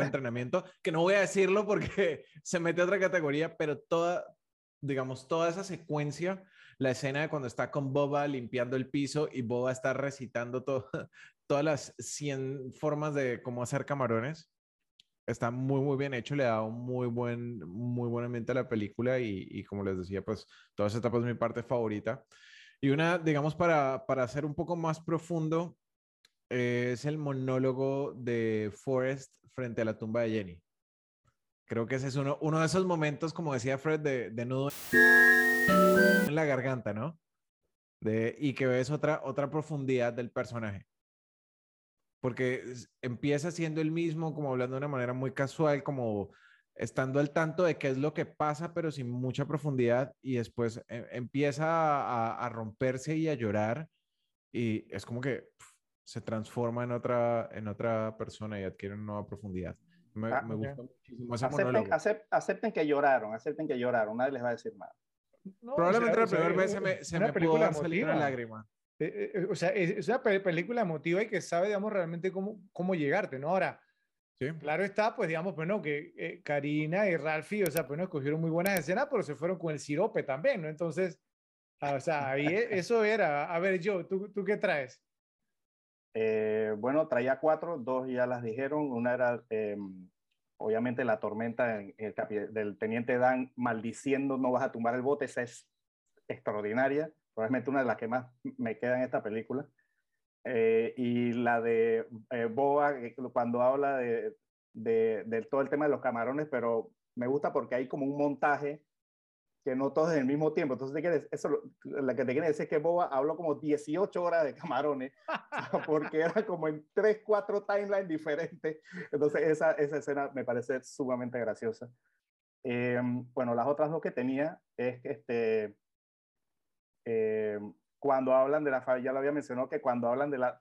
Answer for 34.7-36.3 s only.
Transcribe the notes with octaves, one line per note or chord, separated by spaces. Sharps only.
B3 F4 A4 G#6 A#6
F#3 D4 D5 E6
G#3 B4 G6